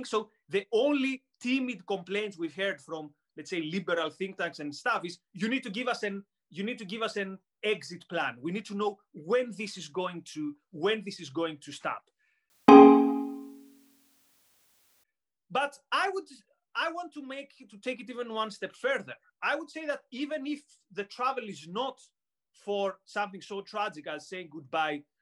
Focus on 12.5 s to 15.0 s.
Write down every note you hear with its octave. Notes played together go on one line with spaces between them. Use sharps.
A#3 C#4 G#4 G5 G#5 C6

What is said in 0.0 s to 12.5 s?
So the only timid complaints we've heard from let's say liberal think tanks and stuff is you need to give us an you need to give us an exit plan. We need to know when this is going to when this is going to stop.